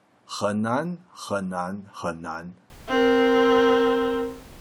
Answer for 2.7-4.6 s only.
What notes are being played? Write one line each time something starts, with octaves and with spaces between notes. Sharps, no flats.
C4 A#4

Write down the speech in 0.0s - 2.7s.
很难，很难，很难。